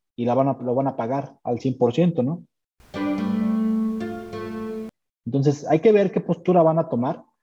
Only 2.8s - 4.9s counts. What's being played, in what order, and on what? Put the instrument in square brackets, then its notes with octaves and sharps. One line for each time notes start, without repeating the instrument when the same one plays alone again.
[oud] G3 D4 B4
A3
F4
A3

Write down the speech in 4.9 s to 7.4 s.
Entonces, hay que ver qué postura van a tomar